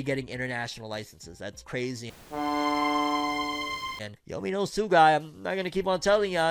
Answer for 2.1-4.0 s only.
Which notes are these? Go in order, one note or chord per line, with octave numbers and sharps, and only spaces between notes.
D3 C6